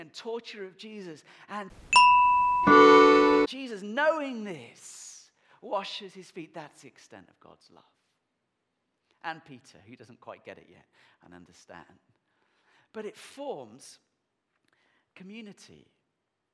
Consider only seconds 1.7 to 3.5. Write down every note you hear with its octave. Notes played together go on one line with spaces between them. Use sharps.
B5 E7
D4 F#4 A4 B4